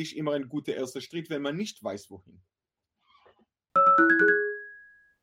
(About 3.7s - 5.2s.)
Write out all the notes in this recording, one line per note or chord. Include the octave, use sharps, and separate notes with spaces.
C#5 E6
E6
E4 F#6
G#6
G#4 F#6
G#6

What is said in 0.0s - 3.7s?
ich immer ein guter erster Schritt, wenn man nicht weiß, wohin.